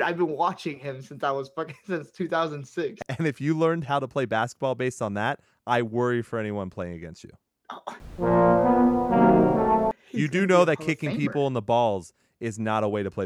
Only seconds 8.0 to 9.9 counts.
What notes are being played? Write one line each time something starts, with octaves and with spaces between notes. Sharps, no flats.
A#2 F3 A#3
B3
C3 D#3 F#3 A#3
A3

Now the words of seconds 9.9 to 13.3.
you do know that kicking people in the balls is not a way to play